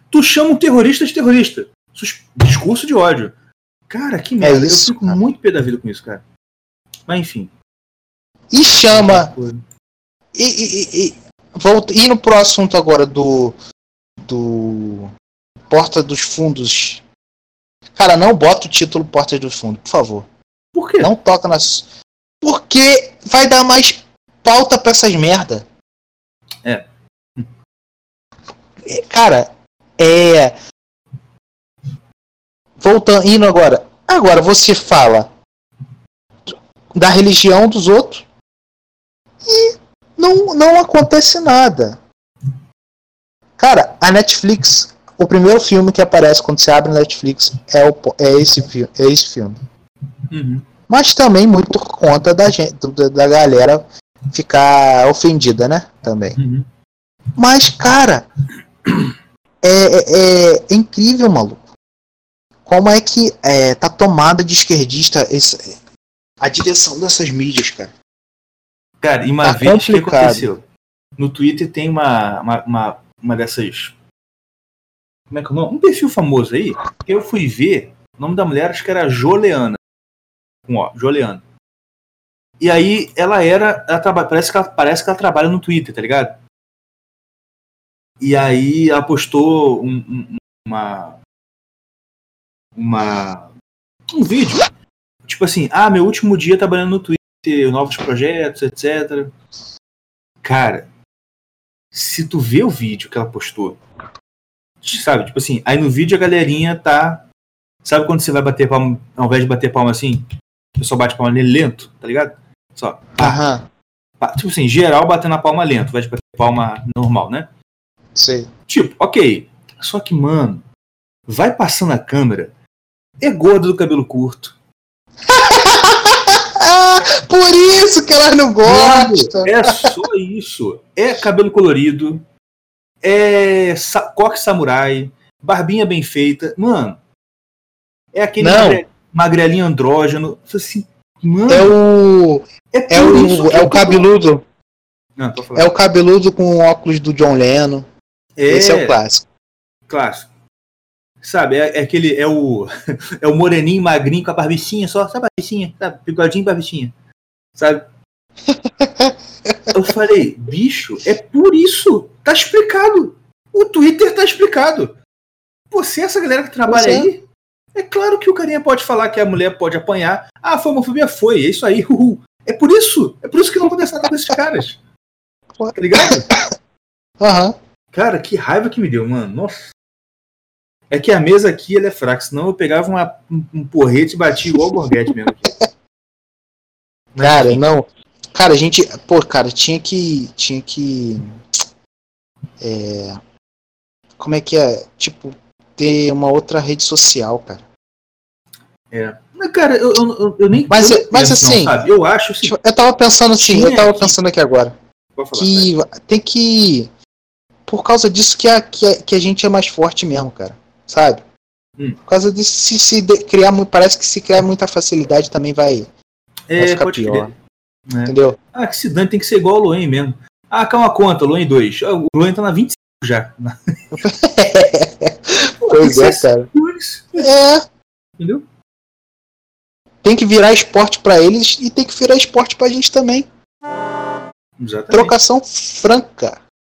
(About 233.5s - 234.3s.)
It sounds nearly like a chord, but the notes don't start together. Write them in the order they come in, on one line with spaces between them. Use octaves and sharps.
D4 C3 F3 G#3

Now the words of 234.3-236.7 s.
Exatamente. Trocação franca.